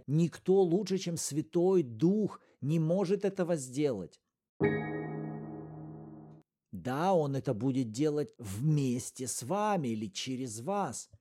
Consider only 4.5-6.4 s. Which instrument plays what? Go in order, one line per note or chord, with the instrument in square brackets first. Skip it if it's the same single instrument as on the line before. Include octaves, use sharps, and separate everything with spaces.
[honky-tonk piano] A1 D#2 G#4 G#6 A#6 C#7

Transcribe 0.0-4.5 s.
Никто лучше, чем Святой Дух, не может этого сделать.